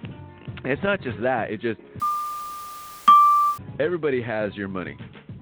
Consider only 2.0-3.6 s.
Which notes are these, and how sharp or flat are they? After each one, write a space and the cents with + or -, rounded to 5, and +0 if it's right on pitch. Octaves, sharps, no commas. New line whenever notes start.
D6 +30
D6 +0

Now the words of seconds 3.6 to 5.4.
everybody has your money.